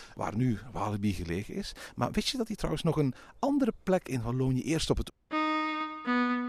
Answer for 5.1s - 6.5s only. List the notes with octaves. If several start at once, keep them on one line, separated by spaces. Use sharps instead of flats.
D#4
B3